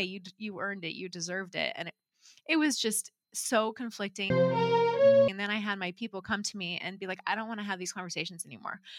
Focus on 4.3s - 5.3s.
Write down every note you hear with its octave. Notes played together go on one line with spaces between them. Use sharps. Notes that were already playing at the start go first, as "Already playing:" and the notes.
Already playing: C3 F3 C5
A#4
A#2 C#5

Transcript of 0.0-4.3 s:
you you earned it you deserved it and it, it was just so conflicting.